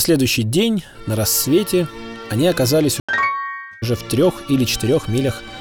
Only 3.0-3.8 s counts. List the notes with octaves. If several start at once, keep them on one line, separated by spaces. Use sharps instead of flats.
C#6 G6 A#6 C#7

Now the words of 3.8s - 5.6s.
уже в трех или четырех милях